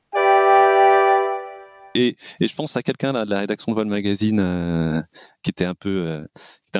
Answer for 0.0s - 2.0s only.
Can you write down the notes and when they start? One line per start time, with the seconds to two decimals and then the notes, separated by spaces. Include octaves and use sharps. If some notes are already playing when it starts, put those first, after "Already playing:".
0.15 G4 B4 D5 E5 G5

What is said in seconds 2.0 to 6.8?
Et, et je pense à quelqu'un là de la rédaction de Vol Magazine euh, qui était un peu, euh, qui était